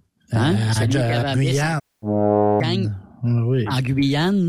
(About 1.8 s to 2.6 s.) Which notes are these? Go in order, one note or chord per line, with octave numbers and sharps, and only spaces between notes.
G#2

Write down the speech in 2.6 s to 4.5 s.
gang. Ah Oui. en Guyane?